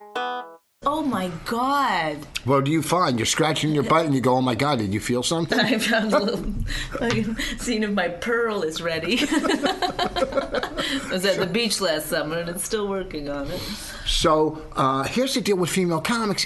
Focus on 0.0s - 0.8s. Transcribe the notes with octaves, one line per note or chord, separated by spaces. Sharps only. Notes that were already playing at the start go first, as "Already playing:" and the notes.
Already playing: G#3
E3 B3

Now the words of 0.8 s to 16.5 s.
Oh my God. What do you find? You're scratching your butt and you go, "Oh my god, did you feel something?" I found a little scene of my pearl is ready. I was at the beach last summer and it's still working on it. So uh, here's the deal with female comics.